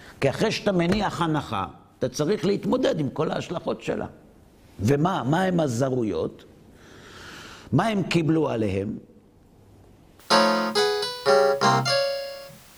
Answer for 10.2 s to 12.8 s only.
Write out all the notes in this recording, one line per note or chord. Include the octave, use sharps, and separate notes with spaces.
F3 A3 B3 D#4 B4 C#5
G#4 B4 F#5
B4
C#3 G3
C2 A#3 C4
C#5 D5 F5